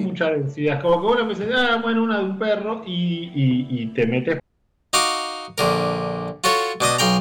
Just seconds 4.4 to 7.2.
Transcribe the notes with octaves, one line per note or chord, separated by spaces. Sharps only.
D#4 F#4 F5 D6 D#6
A#1 D3 A#4
F4 F#4 A4 C#5
B2 D4 D#5 D#6
B1 F5 G5 A#5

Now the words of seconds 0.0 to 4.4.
mucha densidad. Como que vos empezás, ah, bueno, una de un perro y, y- y te metes